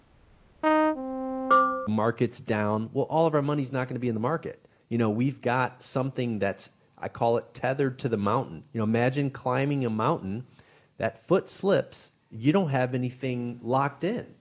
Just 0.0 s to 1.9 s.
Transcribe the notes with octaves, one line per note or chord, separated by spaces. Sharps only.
D#4
C4
C5 D6